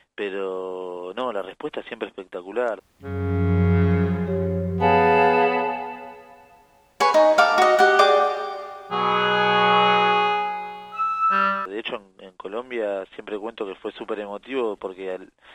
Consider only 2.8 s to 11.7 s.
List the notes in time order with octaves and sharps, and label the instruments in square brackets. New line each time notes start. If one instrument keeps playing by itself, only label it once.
[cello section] F#2 F3 [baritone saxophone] C#3
[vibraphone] G4 C#5
[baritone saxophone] B3 [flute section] G#4 F5 A5 [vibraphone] C#5 G#5
[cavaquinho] B4 C#5 G#5 C#6
D#4
A4 F5 G5 D6
F#4 D#5
G4 F#5
G#4 D5 G5 D6
[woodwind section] B2 F#3 [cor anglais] G#4
[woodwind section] E6
[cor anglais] G3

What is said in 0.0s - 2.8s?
Pero no, la respuesta siempre espectacular.